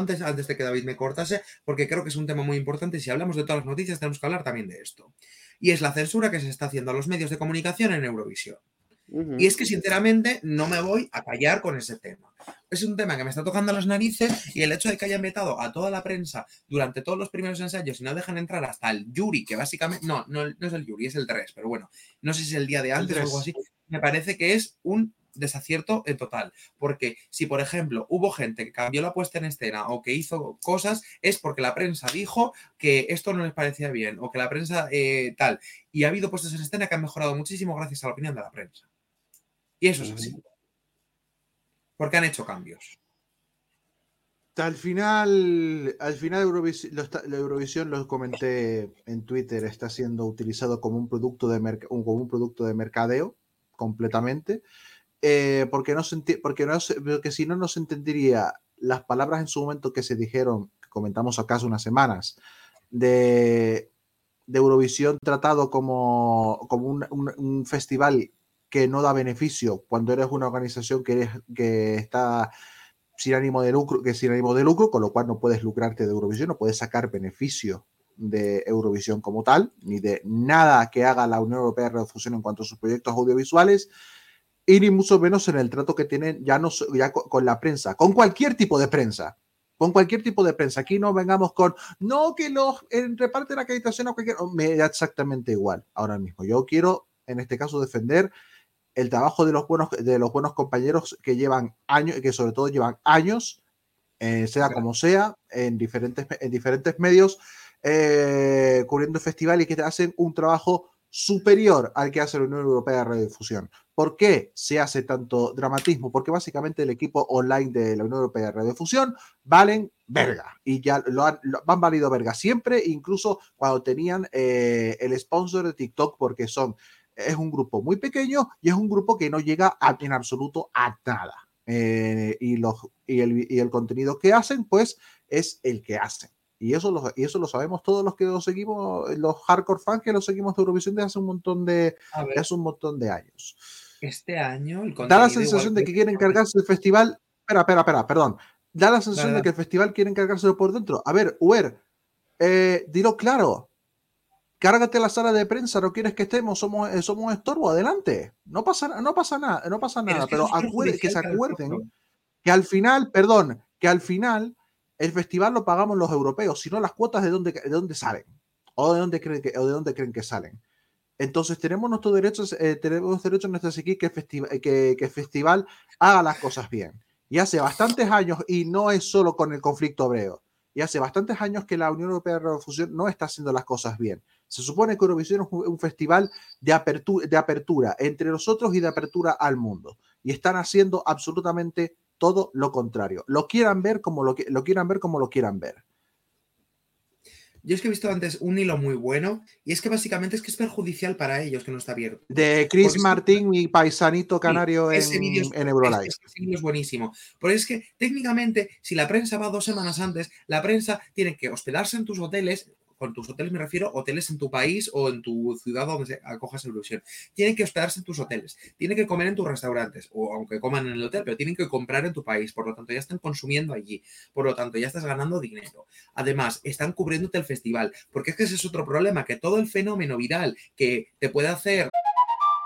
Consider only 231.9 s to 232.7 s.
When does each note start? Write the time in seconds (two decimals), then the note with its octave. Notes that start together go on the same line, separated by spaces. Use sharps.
231.94 F5
232.05 G#5
232.16 B5
232.28 A#5
232.40 D6